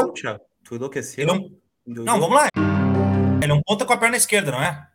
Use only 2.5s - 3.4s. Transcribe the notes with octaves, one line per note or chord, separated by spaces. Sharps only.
G2 D#3
C3
G3
C3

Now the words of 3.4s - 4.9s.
Ele é um ponta com a perna esquerda, não é?